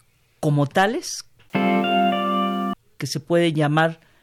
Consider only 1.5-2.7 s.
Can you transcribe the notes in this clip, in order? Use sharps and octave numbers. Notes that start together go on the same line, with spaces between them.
G3 C4 F4 A4
F5
D5